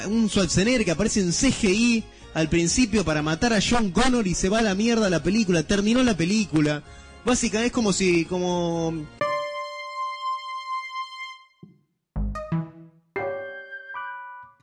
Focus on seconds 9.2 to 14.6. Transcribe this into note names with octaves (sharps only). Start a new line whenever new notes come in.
D5 C6
G#1
D#5
E3
G4 C#5 F#5 G6 C7
B5 D6 F#6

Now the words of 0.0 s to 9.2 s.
Un Schwarzenegger que aparece en CGI al principio para matar a John Connor y se va a la mierda la película. Terminó la película. Básicamente es como si, como,